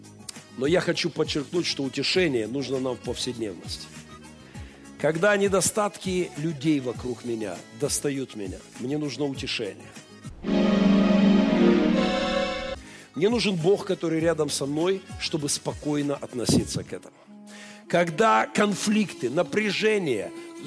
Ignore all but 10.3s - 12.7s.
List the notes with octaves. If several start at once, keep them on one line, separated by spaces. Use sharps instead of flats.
F3 G3 A3 C#4 D#5
F3 G3 A#3 B3 D#4 F4
C5 C#5 F#5 E6 A6